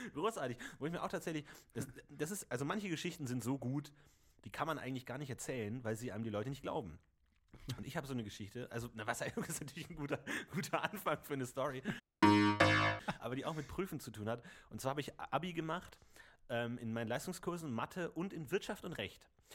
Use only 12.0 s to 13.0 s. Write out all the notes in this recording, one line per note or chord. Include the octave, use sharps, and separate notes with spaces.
G#2
G#1